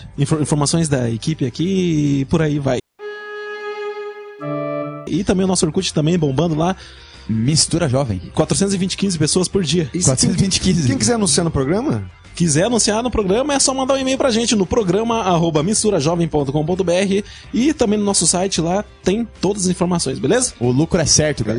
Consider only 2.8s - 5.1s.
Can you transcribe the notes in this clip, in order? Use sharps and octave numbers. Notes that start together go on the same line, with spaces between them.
G#4
D3 D5 E5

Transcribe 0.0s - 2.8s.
infor- informações da equipe aqui e por aí vai.